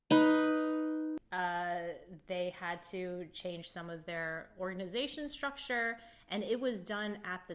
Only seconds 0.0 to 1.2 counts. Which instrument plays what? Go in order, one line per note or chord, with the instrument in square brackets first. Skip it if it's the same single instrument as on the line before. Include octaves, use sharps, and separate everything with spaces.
[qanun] D#4 B4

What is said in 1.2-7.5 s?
Uh, they had to change some of their organization structure, and it was done at the